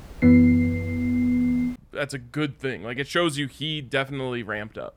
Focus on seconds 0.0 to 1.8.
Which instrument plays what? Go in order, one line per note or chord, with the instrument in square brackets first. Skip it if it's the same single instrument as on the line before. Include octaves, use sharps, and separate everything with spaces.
[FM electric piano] F#2 E3 B3 C7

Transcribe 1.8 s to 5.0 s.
that's a good thing. Like it shows you he definitely ramped up.